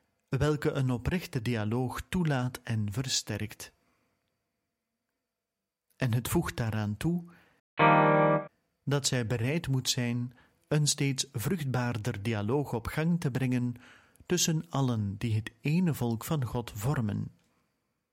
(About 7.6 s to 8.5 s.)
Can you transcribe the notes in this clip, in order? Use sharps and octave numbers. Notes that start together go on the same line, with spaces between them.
D#3 F3 G3 A#3 D4